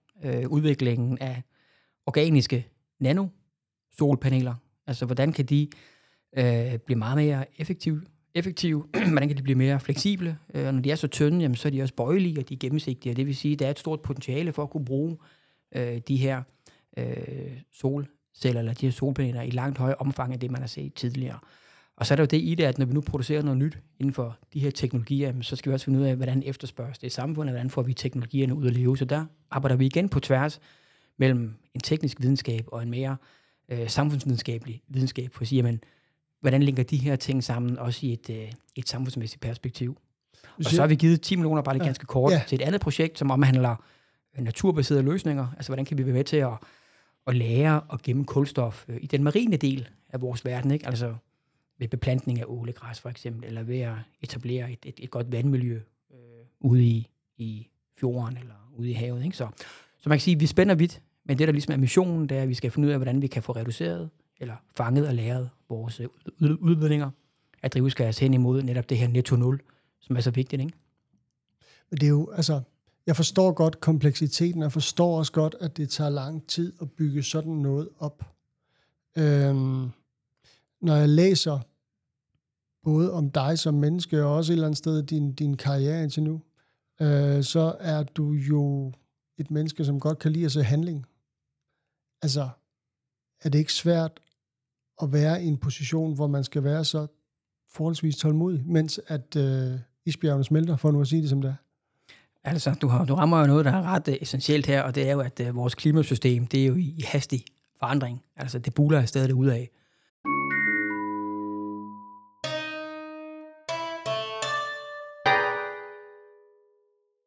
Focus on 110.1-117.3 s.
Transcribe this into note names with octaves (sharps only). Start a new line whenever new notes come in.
C#2 D4 C#6 C#7
F#6 A#6 C7
G#2
B5
D#4
E4
A3
D5
G#4 B4 D5 G5 A#5 D#6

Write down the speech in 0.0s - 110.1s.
øh, udviklingen af organiske nano solpaneler. Altså, hvordan kan de øh, blive meget mere effektive? effektive. hvordan kan de blive mere fleksible? Øh, og når de er så tynde, jamen, så er de også bøjelige, og de er gennemsigtige. Det vil sige, at der er et stort potentiale for at kunne bruge øh, de her øh, solceller, eller de her solpaneler i langt højere omfang end det, man har set tidligere. Og så er der jo det i det, at når vi nu producerer noget nyt inden for de her teknologier, så skal vi også finde ud af, hvordan efterspørges det i samfundet, hvordan får vi teknologierne ud at leve. Så der arbejder vi igen på tværs mellem en teknisk videnskab og en mere øh, samfundsvidenskabelig videnskab, for at sige, jamen, hvordan linker de her ting sammen, også i et, øh, et samfundsmæssigt perspektiv. Og så har vi givet 10 millioner, bare lige ganske kort, ja. til et andet projekt, som omhandler øh, naturbaserede løsninger. Altså, hvordan kan vi være med til at, at lære og gemme kulstof øh, i den marine del af vores verden, ikke? Altså, ved beplantning af ålegræs for eksempel, eller ved at etablere et, et, et godt vandmiljø øh, ude i, i fjorden eller ude i havet. Ikke? Så, så man kan sige, at vi spænder vidt, men det, der ligesom er missionen, det er, at vi skal finde ud af, hvordan vi kan få reduceret eller fanget og læret vores øh, udledninger af drivhusgas hen imod netop det her netto nul, som er så vigtigt. Ikke? Men det er jo, altså, jeg forstår godt kompleksiteten, og jeg forstår også godt, at det tager lang tid at bygge sådan noget op. Øhm, når jeg læser både om dig som menneske, og også et eller andet sted din, din karriere indtil nu, øh, så er du jo et menneske, som godt kan lide at se handling. Altså, er det ikke svært at være i en position, hvor man skal være så forholdsvis tålmodig, mens at øh, isbjergene smelter, for nu at sige det som det er? Altså, du, har, du rammer jo noget, der er ret øh, essentielt her, og det er jo, at øh, vores klimasystem, det er jo i, i hastig forandring. Altså, det buler afsted af